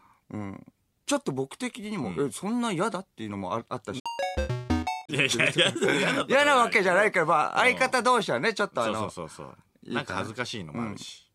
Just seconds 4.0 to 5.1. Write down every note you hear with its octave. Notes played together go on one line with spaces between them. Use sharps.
A#5
C#5 F#5
C#2 C5
B2
E2 B3 D#4
F#5 A5